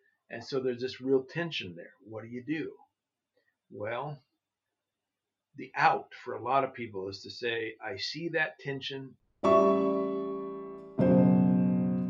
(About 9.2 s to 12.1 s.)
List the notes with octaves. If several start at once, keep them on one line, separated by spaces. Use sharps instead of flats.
A1 G3 D5 E5 C#6
F#1 B2 F#3 C5